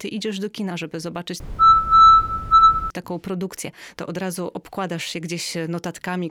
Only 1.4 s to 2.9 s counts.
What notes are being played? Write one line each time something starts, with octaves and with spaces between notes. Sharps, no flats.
E6
E6
E6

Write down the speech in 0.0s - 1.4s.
ty idziesz do kina, żeby zobaczyć